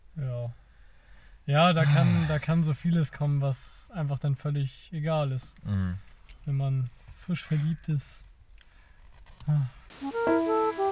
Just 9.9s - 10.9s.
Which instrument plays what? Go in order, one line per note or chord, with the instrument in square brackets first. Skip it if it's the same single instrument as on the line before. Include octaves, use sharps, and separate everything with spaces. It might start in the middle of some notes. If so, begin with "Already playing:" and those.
[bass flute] C#4
A#4
[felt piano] E4
[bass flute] A4
G4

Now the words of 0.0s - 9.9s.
Ja. Ja, da kann, da kann so vieles kommen, was einfach dann völlig egal ist. Mhm. Wenn man frisch verliebt ist. Ah,